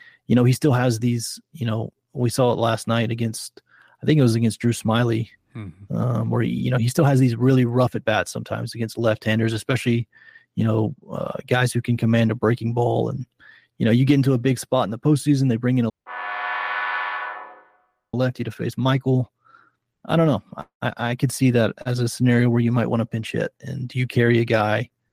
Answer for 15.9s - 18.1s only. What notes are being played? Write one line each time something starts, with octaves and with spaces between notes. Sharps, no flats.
F2 G#2 B2 F#3 B3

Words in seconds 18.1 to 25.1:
lefty to face Michael. I don't know. I, I could see that as a scenario where you might want to pinch hit. And do you carry a guy